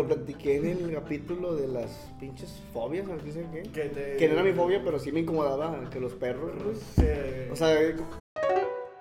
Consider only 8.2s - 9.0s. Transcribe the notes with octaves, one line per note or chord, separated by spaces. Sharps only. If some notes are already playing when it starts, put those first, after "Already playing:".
D#5
C#5
F#4
G4
B4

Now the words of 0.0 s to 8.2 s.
Lo platiqué en el capítulo de las pinches fobias, ¿sabes qué? Que te- Que no era mi fobia, pero sí me incomodaba que los perros, güey. Se- O sea, eh,